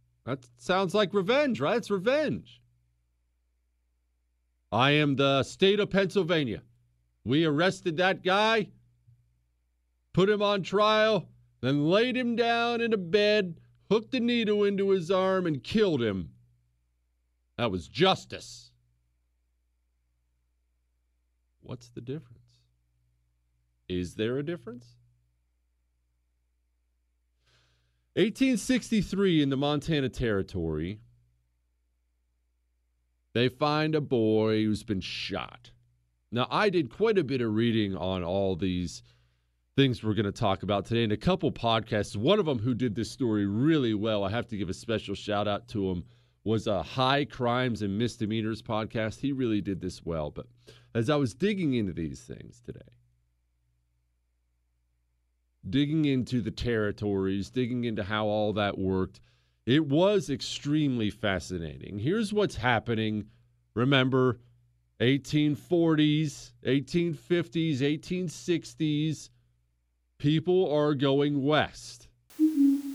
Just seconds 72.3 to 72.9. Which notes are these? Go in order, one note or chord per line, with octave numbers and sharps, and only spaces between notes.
D#4
C#4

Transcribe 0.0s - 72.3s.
That sounds like revenge, right? It's revenge. I am the state of Pennsylvania. We arrested that guy, put him on trial, then laid him down in a bed, hooked a needle into his arm, and killed him. That was justice. What's the difference? Is there a difference? 1863 in the Montana Territory, they find a boy who's been shot. Now, I did quite a bit of reading on all these things we're going to talk about today in a couple podcasts. One of them who did this story really well, I have to give a special shout out to him, was a High Crimes and Misdemeanors podcast. He really did this well. But as I was digging into these things today, digging into the territories, digging into how all that worked, it was extremely fascinating. Here's what's happening. Remember, 1840s, 1850s, 1860s, people are going west.